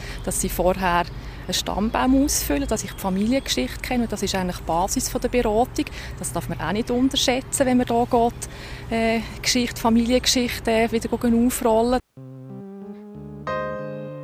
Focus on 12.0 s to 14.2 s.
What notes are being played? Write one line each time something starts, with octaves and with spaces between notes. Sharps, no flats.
C3
G3
G#3
D2
G#3 C5 D#5
D3